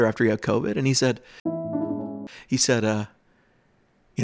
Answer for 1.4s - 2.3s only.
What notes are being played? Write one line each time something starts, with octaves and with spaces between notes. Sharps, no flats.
E3 E4
A2
D4
G#3 E4
D4
G#3 C#4